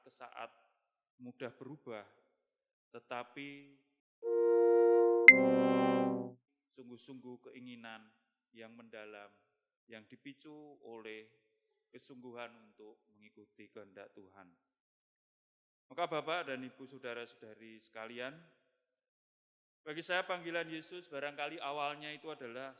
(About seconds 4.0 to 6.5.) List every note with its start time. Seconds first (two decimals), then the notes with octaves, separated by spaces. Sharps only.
4.25 F4 A#4
5.28 B2 G3 C4 C7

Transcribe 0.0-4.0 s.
ke saat mudah berubah, tetapi